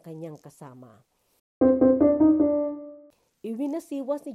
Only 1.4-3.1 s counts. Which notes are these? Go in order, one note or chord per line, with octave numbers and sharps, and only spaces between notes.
C4
C4
D4
D#4
D4